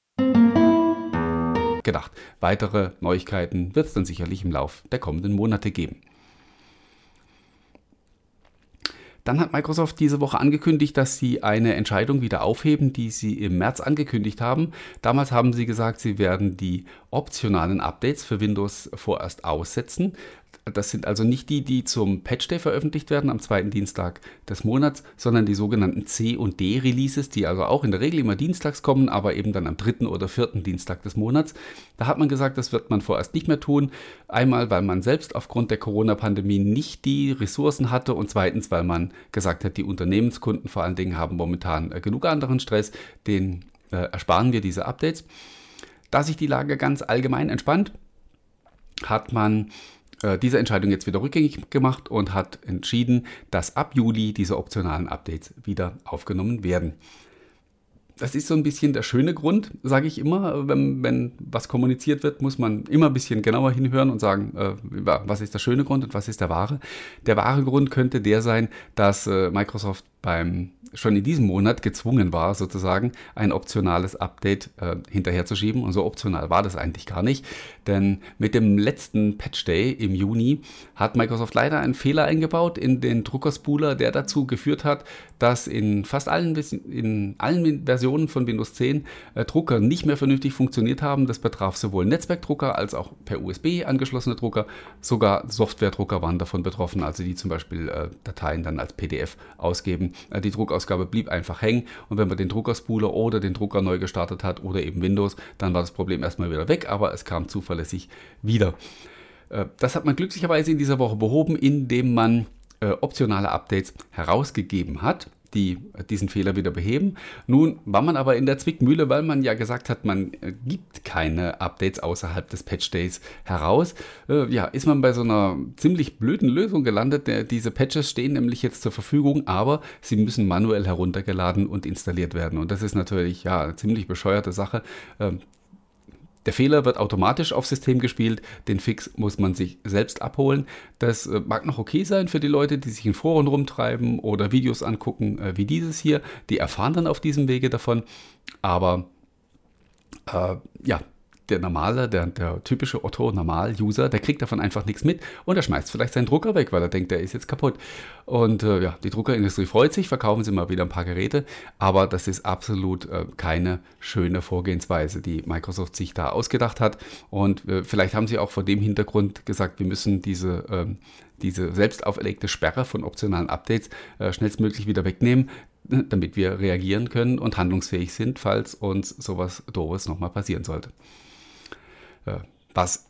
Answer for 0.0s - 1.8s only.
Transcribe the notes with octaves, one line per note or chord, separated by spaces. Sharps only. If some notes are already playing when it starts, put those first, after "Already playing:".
C4
A#3
E4
E2
A#4